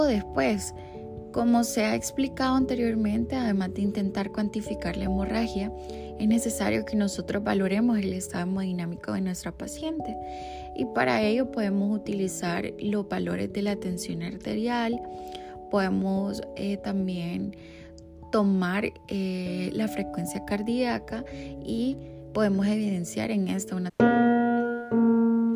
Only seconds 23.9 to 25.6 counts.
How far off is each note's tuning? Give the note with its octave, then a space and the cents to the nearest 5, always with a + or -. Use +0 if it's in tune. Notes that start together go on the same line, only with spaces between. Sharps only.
A#3 +35
A#3 -25